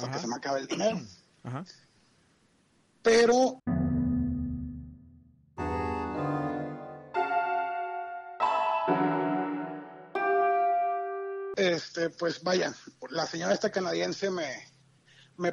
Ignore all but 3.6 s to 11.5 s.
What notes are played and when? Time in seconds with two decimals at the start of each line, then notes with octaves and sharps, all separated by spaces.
3.67 E1 D2 F3 B3
5.58 E2 G2 F#4 G#4 A5 A#5
6.14 D3 D#3 B3 F4 C5 D#5
7.14 F#4 F5 A5
8.40 E5 G#5 A5 B5
8.87 D3 E3 F#3 A#4 F#5
10.15 G4 F5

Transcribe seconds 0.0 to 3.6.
Ajá. que se me acabe el dinero. Ajá. Pero,